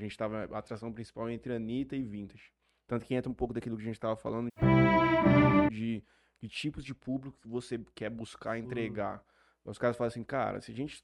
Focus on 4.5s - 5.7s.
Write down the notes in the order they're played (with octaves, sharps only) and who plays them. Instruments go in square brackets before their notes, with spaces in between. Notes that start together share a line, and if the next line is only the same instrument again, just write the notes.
[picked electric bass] C2 C3 E3 G3 [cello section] E4
[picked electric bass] E1 D2 C3 G3 [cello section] D4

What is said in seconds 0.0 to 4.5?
gente tava. A atração principal entre Anitta e Vintage. Tanto que entra um pouco daquilo que a gente tava falando